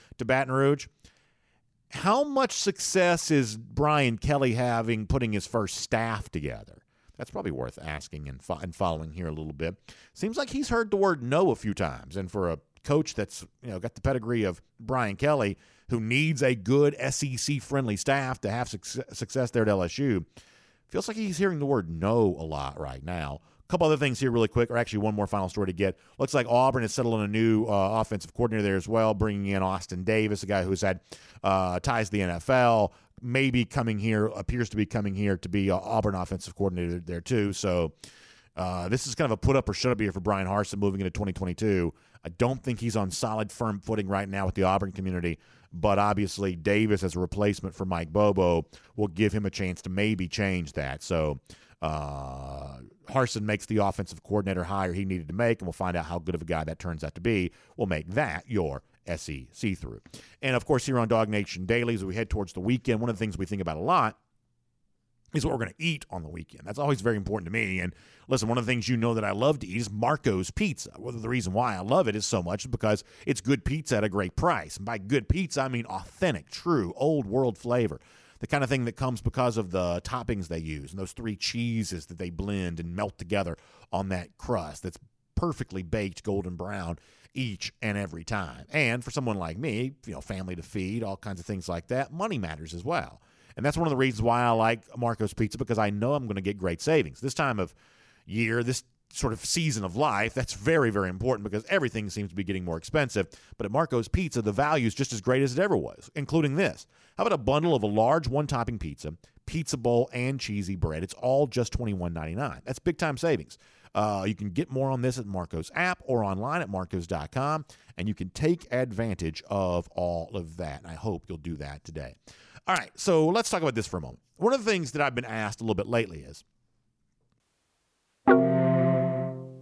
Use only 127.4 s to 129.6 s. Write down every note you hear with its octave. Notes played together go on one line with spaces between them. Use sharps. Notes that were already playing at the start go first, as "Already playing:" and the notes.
C3 F3 C4 F#4 A#4 E5